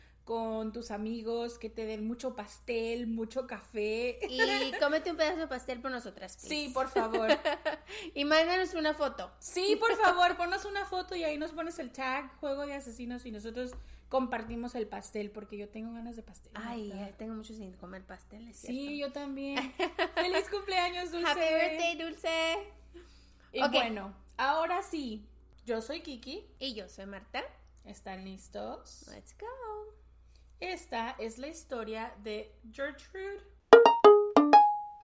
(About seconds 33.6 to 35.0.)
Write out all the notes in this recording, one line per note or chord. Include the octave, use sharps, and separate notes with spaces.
A#4
A#5
G#4
D4
G#5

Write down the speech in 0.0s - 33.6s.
con tus amigos, que te den mucho pastel, mucho café. Y cómete un pedazo de pastel por nosotras. Sí, por favor. y mándanos una foto. Sí, por favor, ponnos una foto y ahí nos pones el tag Juego de Asesinos y nosotros compartimos el pastel porque yo tengo ganas de pastel. Ay, tengo mucho sin comer pastel, Sí, yo también. Feliz cumpleaños, Dulce. Happy birthday, Dulce. Y bueno, ahora sí, yo soy Kiki. Y yo soy Marta. ¿Están listos? Let's go. Esta es la historia de Gertrude